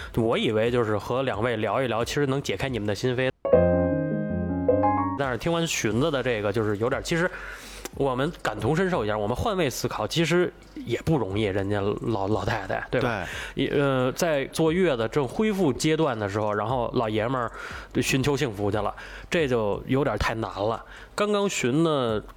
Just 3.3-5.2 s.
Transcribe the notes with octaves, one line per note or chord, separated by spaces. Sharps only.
C#5
F2 C5 D#5
C#4
D#3
G#3
F2
C#4
G2 C5 D#5
C#4 G#5 C6
A#5 C#6